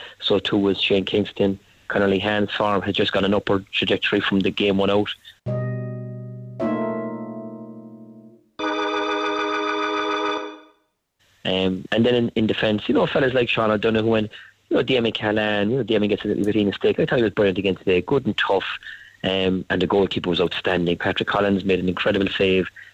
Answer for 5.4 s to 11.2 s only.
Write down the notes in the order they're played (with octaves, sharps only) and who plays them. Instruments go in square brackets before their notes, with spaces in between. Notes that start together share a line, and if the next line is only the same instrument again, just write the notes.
[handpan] B2 G3 D#5
A3 A#3 D#4 F4 C#5 E5
[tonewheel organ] D#4 G#4 B4 D6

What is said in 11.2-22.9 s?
Um, and then in, in defence, you know, fellas like Sean O'Donoghue and you know, Damien Cahalane, you know, Damien gets a little bit of a mistake. I thought he was brilliant again today, good and tough. Um, and the goalkeeper was outstanding. Patrick Collins made an incredible save.